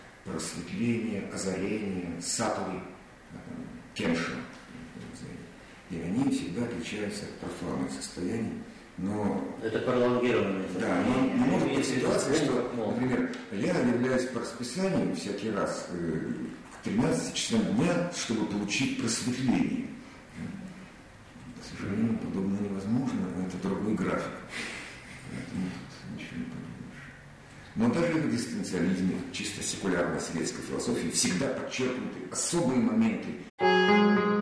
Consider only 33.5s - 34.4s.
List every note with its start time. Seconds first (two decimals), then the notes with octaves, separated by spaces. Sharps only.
33.61 F#3 G#4
33.88 G#3
34.16 G#3